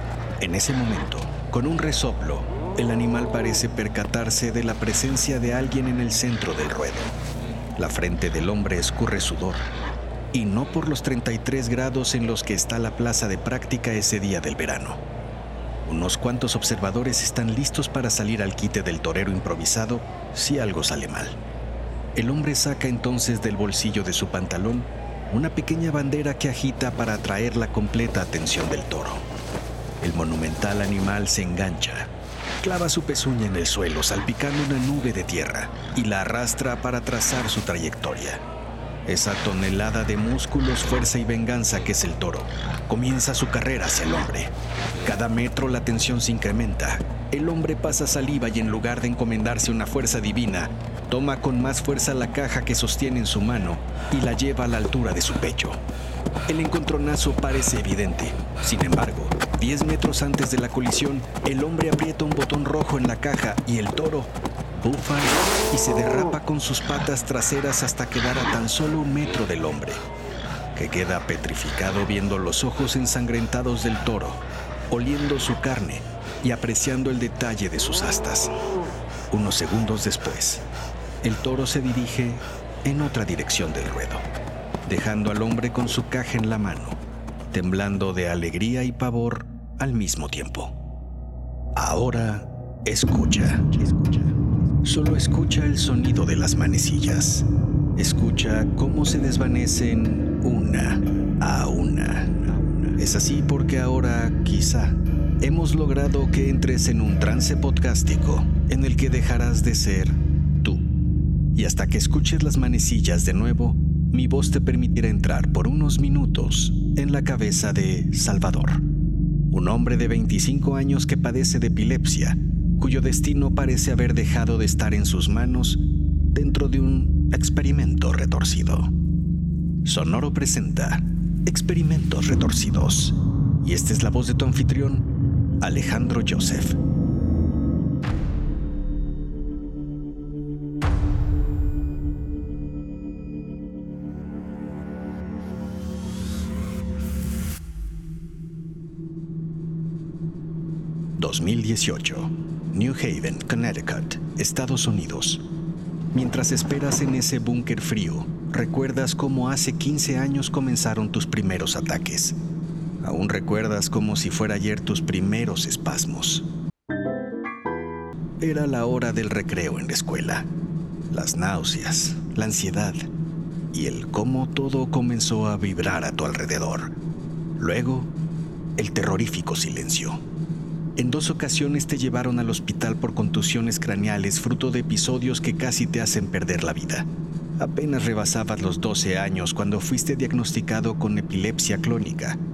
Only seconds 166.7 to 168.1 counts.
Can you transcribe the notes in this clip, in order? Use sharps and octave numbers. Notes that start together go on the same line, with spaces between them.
C2 G2 D#4 D#5 G6 A6
G#3 B3 C4 C5 E5
A#3 C#4 E4
C#6 D6 G#6 B6 C7 D7
E2 F4 B4 A5 B5 G6